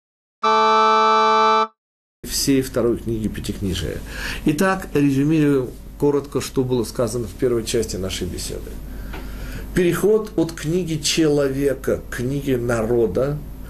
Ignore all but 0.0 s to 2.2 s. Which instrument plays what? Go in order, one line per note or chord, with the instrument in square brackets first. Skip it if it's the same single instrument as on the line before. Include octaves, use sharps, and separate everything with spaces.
[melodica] A3 D6 E6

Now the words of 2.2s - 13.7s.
всей второй книги Пятикнижия. Итак, резюмирую коротко, что было сказано в первой части нашей беседы. Переход от книги человека к книге народа